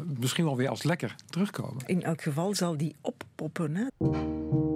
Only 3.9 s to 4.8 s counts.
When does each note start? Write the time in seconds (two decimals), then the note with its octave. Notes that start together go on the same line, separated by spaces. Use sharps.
4.01 D#2 D#3
4.52 D#3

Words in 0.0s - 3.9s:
misschien wel weer als lekker terugkomen. In elk geval zal die oppoppen, hè?